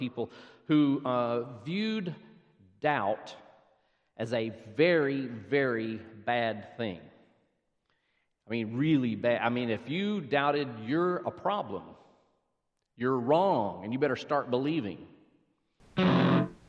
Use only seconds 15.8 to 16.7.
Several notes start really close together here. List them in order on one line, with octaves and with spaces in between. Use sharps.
F#3 F2 C3 F3 A3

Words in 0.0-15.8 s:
people who uh, viewed doubt as a very, very bad thing. I mean, really bad. I mean, if you doubted, you're a problem. You're wrong, and you better start believing.